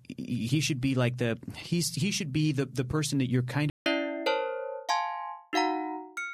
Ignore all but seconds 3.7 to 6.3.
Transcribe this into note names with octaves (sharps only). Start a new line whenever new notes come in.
C#4 E4 D5 E5 C7
A#4 C5 C#5 A5
F5 G#5 A5 C6 G#6
D#4 F#4 F5 F#5 A#5
F6 C#7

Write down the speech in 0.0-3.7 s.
He should be like the he's he should be the the person that you're kind